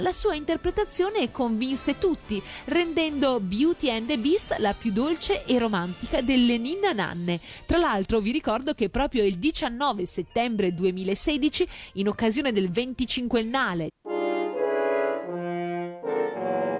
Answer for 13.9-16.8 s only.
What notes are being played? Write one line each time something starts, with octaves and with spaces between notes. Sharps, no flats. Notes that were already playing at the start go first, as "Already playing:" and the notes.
G3 D4 D#4 F4 G#4
D3 C#4 E4 G#4 B4
F3
G#2 D3 F3 C4 A4 A#4
E2 A#2 F#3